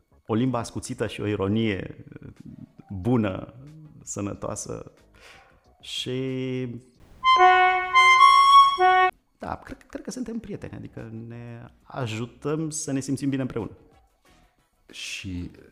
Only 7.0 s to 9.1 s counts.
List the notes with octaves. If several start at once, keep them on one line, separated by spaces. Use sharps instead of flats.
C6
F#4
C6
C#6
F#4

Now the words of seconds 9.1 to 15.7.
da, cred, cred că suntem prieteni, adică ne ajutăm să ne simțim bine împreună. Și